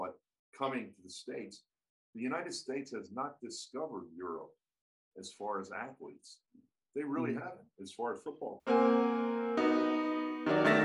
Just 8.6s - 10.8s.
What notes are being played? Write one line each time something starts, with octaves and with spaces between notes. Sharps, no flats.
A#3 C4 A#4 F#5 G#5
B3 D#4 F#4
D#3 F#3 F#4 D5
D#3 A3 E5 A6 A#6 E7